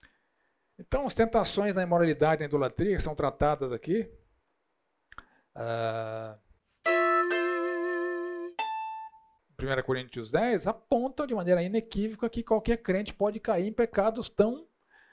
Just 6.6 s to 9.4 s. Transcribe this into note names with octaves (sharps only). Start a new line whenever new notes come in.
F4 C#5 E5
C5 E5 G6
A5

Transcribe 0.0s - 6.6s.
Então, as tentações na imoralidade e na idolatria que são tratadas aqui, uh,